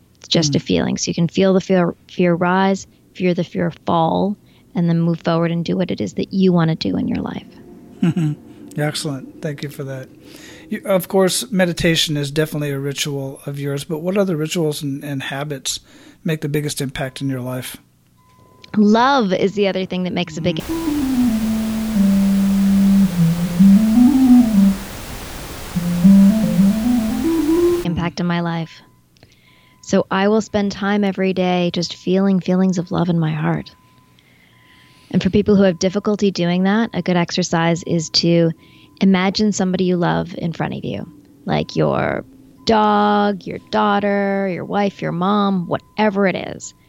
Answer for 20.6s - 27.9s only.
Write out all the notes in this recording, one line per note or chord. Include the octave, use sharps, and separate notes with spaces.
E4
D4
C4
B3
A3
A3
G3
F3
E3
F3
F3
G3
A3
B3
D4
C4
B3
A3
G3
F3
G3
A3
F3
G3
A3
B3
A3
C4
E4
D4
E4
F4